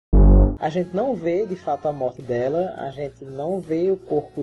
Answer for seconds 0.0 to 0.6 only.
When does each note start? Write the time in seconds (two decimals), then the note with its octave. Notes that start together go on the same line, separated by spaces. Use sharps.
0.13 G1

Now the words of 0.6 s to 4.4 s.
A gente não vê de fato a morte dela, a gente não vê o corpo